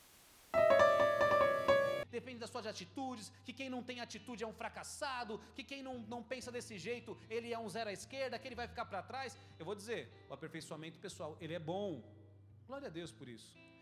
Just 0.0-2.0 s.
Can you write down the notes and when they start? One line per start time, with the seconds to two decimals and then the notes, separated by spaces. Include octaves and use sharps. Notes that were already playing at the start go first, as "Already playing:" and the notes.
0.54 E5
0.58 D#5
0.70 C#5
0.79 D5
1.00 D5
1.21 D5
1.31 D5
1.41 C#5
1.68 C#5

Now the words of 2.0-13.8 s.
depende das suas atitudes, que quem não tem atitude é um fracassado, que quem não, não pensa desse jeito, ele é um zero à esquerda, que ele vai ficar para trás. Eu vou dizer, o aperfeiçoamento pessoal, ele é bom. Glória a Deus por isso.